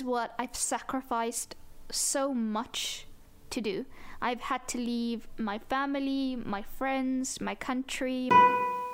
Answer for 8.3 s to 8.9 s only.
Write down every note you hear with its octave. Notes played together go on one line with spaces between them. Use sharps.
B4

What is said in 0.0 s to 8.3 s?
what I've sacrificed so much to do. I've had to leave my family, my friends, my country,